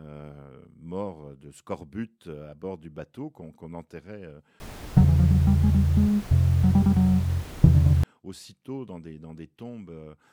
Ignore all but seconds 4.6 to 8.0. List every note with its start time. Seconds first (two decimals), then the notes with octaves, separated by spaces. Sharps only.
4.97 E2 C#3 F#3
5.08 E3
5.19 F3
5.30 F#3
5.47 G3
5.63 G#3
5.74 G3
5.97 G#3
6.31 F2 C3
6.64 F#3
6.75 G3
6.86 G3
6.96 F#3
7.64 E2 C3 E3
7.75 D3
7.86 D3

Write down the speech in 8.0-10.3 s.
aussitôt dans des, tombes euh,